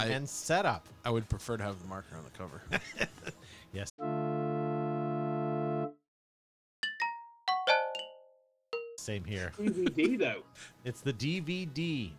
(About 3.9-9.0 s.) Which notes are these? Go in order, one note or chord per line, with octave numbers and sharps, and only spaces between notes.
D3 A3 F4 E5
A6 F#7
A#5 A#6
F#5 C#6
C5 D5 D#5 G#5 A5 F#6
F7 F#7
A#4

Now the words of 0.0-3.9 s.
I- and setup? I would prefer to have the marker on the cover. Yes,